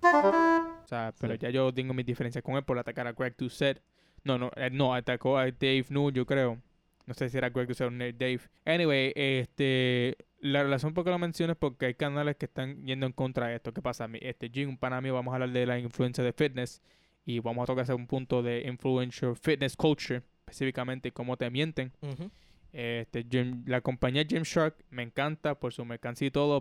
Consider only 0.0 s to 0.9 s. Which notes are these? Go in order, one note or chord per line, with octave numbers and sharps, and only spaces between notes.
F4
D4
G3
E4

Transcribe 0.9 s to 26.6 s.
sea, pero Sí. ya yo tengo mis diferencias con él por atacar a Greg Doucette. No, no, él no, atacó a Dave New, yo creo. No sé si era Greg o Nate Dave. Anyway, este, la relación por qué lo menciono es porque hay canales que están yendo en contra de esto. ¿Qué pasa? Este, Jim, un pana mío, vamos a hablar de la influencia de fitness y vamos a tocar ese un punto de influencer fitness culture, específicamente cómo te mienten. Este, Jim- la compañía Gymshark me encanta por su mercancía y todo,